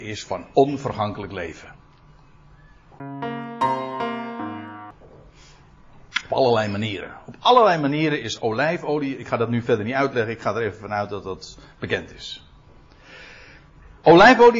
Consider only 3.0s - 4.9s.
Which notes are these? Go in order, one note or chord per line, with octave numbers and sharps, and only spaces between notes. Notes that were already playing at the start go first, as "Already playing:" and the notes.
Already playing: C#3
A#3
C3 A#5 C6
A#3
G#2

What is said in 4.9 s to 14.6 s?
Op allerlei manieren. Op allerlei manieren is olijfolie, ik ga dat nu verder niet uitleggen, ik ga er even vanuit dat dat bekend is. Olijfolie